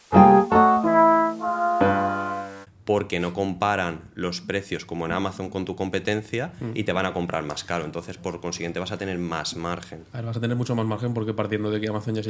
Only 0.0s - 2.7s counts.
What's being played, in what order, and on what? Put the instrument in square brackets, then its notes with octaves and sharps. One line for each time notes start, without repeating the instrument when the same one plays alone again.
[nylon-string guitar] C3 G3 G5 [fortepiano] A3 A#3 F4 [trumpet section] G#4
[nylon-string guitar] A3 D#5 [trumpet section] C#4 F#4 [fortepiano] A4 A#5
[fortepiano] E3 [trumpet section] E4
[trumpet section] G#3 F4
[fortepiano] G2 B4